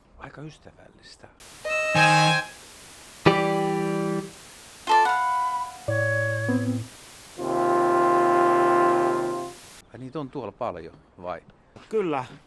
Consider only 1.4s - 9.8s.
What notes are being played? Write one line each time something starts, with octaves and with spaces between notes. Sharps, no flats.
D#5 E6
D#3 C5 G5 G#5
E3 G3 G4 D5
F4 A4 D5
F5 F#5 B5
A2 C#5 D5
B3 C4
D#2 C3 F4